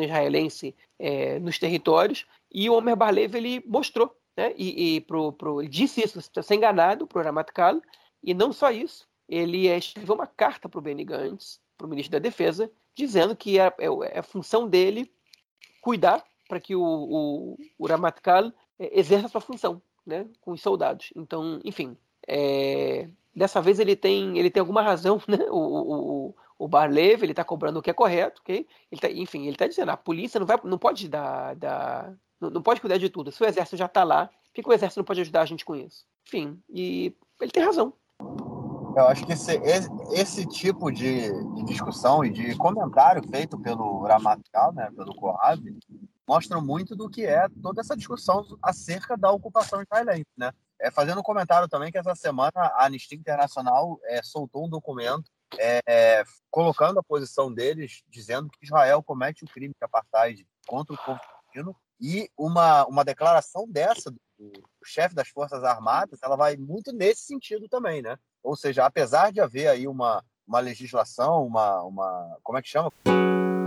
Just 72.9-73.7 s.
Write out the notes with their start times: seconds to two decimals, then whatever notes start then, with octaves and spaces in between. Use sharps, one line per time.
73.06 F#3 C#4 G#4 B4